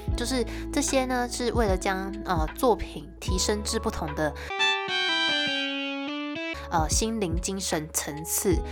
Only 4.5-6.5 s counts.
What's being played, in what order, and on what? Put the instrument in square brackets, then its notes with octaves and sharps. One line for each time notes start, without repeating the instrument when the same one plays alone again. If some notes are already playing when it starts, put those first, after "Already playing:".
Already playing: [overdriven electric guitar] G4
[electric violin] A5
[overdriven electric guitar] F#4 [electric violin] G5
[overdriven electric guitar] E4
D4
C#4
D4
E4